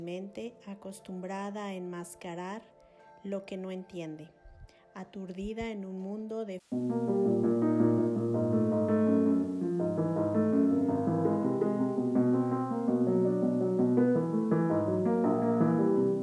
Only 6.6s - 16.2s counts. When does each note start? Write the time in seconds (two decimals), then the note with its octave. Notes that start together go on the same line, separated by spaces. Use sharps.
6.72 B2
6.89 A#3
7.08 G3
7.25 A#2
7.44 A#2
7.62 D#4
7.80 A#2
7.98 A#2
8.16 A#2
8.34 G#2
8.53 A3
8.71 G#2
8.88 A3
9.07 F#2
9.25 F#2
9.43 F#2
9.61 F3
9.79 G#2
9.98 E3
10.16 G#2
10.34 A3
10.52 F#2
10.70 G#1
10.89 G#1
11.07 E3
11.25 G#3
11.43 C3
11.61 G#3
11.79 C3
11.98 B2
12.15 B2
12.33 C4
12.51 C4
12.70 A#3
12.88 B2
13.07 F#3
13.25 D4
13.42 B2
13.60 F#3
13.79 B2
13.97 B3
14.15 E3
14.33 A3
14.51 E3
14.70 G#2
14.87 F#3
15.05 A#3
15.24 A#1
15.42 A#3
15.60 E3
15.78 G3
15.96 C3